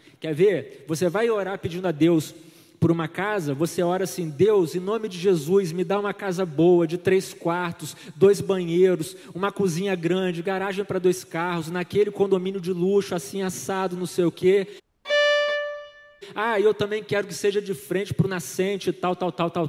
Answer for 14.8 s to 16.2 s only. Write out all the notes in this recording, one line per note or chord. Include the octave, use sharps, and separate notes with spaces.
D5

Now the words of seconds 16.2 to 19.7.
Ah, eu também quero que seja de frente para o nascente, tal, tal, tal, tal,